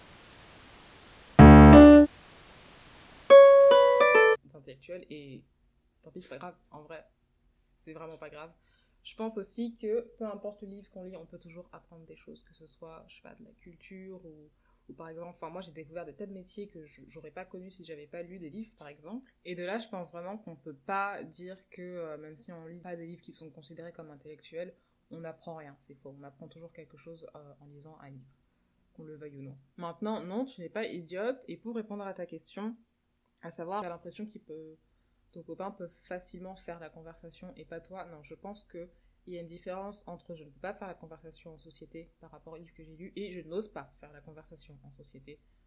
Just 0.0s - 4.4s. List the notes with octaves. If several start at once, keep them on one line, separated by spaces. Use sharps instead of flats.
D2
D4
C#5
B4
D5
A4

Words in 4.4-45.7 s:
intellectuels et tant pis, c'est pas grave. En vrai, c'est vraiment pas grave. Je pense aussi que peu importe le livre qu'on lit, on peut toujours apprendre des choses, que ce soit, je sais pas, de la culture ou ou par exemple, enfin moi j'ai découvert des tas de métiers que j'aurais pas connus si j'avais pas lu des livres par exemple. Et de là je pense vraiment qu'on peut pas dire que euh, même si on lit pas des livres qui sont considérés comme intellectuels, on n'apprend rien, c'est faux. On apprend toujours quelque chose euh, en lisant un livre, qu'on le veuille ou non. Maintenant, non, tu n'es pas idiote. Et pour répondre à ta question, à savoir, t'as l'impression qu'il peut, ton copain peut facilement faire la conversation et pas toi. Non, je pense que il y a une différence entre je ne peux pas faire la conversation en société par rapport au livre que j'ai lu et je n'ose pas faire la conversation en société